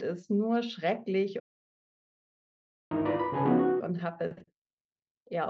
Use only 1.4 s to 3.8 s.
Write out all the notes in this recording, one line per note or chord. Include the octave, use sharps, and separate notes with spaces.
G#2 D#3 D#4 E4 A#4
F4 B4 D5 A#5 B5
B5
C#3 G#4 B4 G#5 A5
F3 B3 C#4 D#4 F#4
F#4